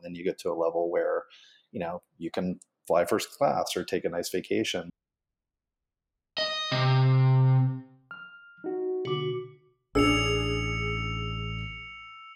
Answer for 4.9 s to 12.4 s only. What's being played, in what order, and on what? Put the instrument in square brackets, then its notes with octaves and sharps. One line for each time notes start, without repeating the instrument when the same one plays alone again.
[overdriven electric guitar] D#5
C3
[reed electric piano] F6
D#4 F#4
[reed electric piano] B2 D3 D6 [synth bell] F#4
[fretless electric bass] A1 [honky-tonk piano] D4 G#4 [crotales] E6 C#7 F7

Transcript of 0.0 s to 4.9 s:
then you get to a level where, you know, you can fly first class or take a nice vacation.